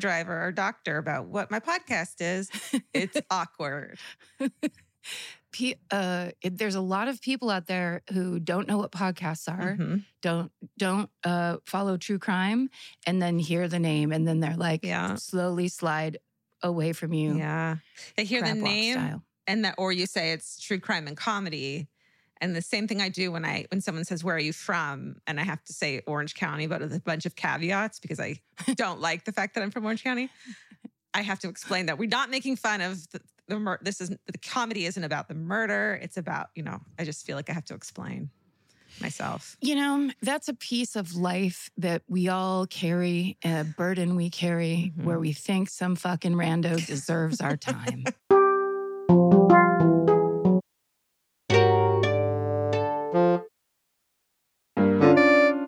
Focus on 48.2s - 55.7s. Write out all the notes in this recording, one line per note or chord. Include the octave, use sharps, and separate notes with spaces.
G4
F3
G3
F4
E3
G#4
F#3
G#2 F#3 F#4 G4 A#4
D3 D5
A4
F3
G2 A#3
D3 C#4 D4 F4
D5